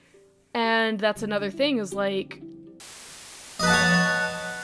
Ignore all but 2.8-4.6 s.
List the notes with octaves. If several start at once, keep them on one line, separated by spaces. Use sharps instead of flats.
B4 C#5 D#5 F#5 A5